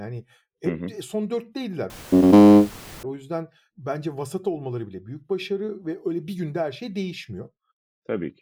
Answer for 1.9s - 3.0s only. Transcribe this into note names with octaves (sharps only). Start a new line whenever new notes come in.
F#2
F#2
G#2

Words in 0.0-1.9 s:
Hani hep hı hı. son 4 değiller.